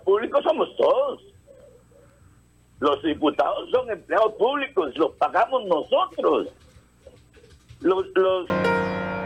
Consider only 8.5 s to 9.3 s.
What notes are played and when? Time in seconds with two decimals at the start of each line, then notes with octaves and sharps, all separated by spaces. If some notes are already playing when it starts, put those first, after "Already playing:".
Already playing: G#1 F#2 D#3 F4 A#4 C5
8.64 A#4